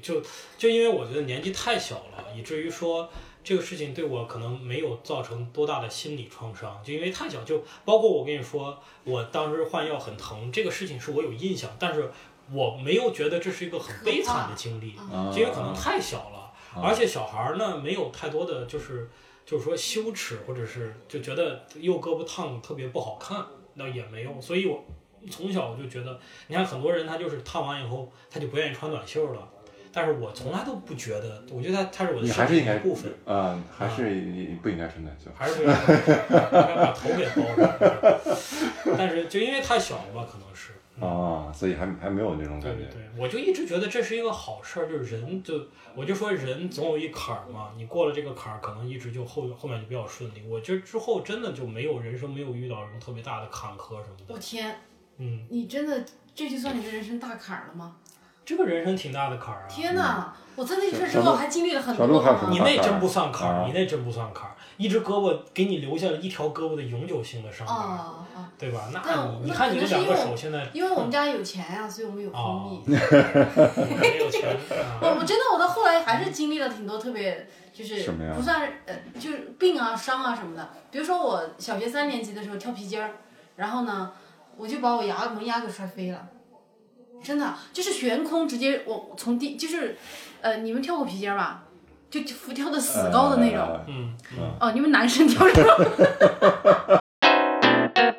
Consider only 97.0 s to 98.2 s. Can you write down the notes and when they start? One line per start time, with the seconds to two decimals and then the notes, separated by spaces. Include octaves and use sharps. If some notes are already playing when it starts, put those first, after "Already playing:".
97.22 C#4 D#4 F#4 B4 C5 E5
97.62 B2 A3 C4 D4 E4
97.96 A#3 B3 F#4